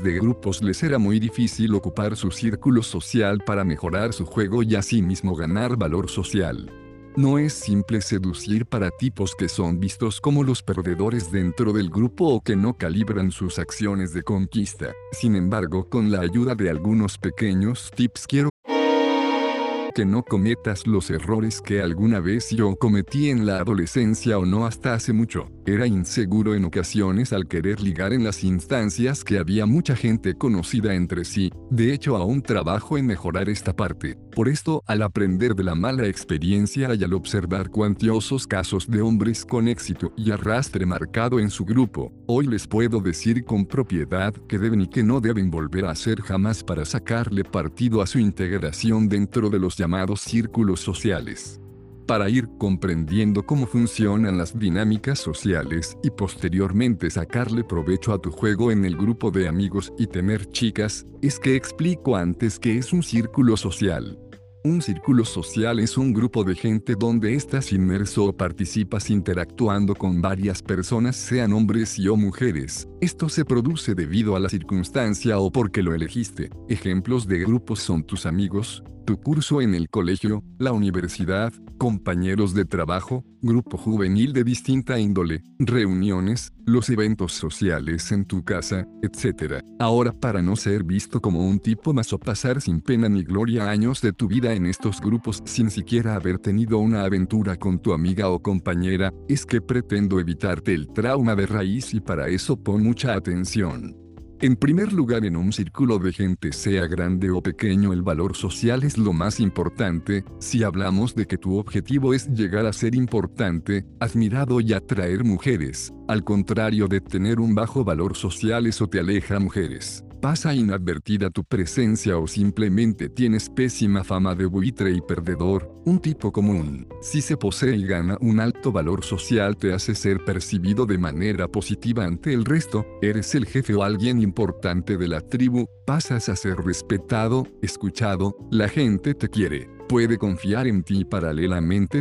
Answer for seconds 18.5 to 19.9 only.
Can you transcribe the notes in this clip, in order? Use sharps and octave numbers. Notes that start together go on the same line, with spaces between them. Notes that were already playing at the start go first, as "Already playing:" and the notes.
B3 C#4 D#4 A#4 B4